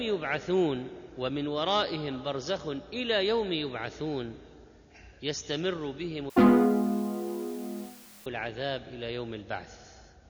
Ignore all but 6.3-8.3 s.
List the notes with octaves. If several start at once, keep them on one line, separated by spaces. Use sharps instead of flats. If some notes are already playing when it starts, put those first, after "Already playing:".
G#3 B3 F4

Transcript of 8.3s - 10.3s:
العذاب إلى يوم البعث.